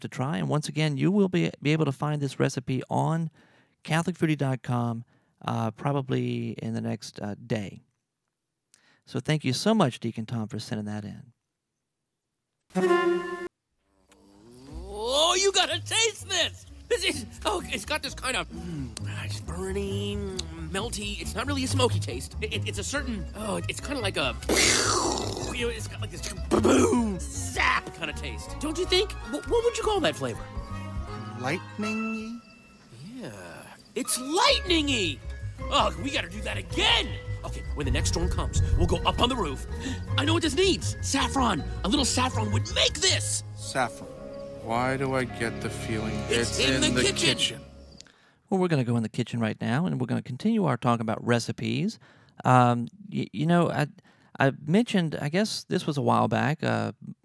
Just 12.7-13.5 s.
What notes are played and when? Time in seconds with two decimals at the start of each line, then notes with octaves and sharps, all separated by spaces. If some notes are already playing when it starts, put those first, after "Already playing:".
12.75 F#3
12.81 F#4
12.88 F4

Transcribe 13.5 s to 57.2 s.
Oh, you gotta taste this! This is oh, it's got this kind of mm, it's burning, melty. It's not really a smoky taste. It, it, it's a certain oh, it's kind of like a you know, it's got like this boom zap kind of taste. Don't you think? what would you call that flavor? Lightning. Yeah, it's lightningy. Oh, we gotta do that again. Okay, when the next storm comes, we'll go up on the roof. I know what this needs. Saffron. A little saffron would make this. Saffron. Why do I get the feeling it's, it's in, in, the, the kitchen. kitchen? Well, we're going to go in the kitchen right now, and we're going to continue our talk about recipes. Um, y- you know, I I mentioned, I guess this was a while back, a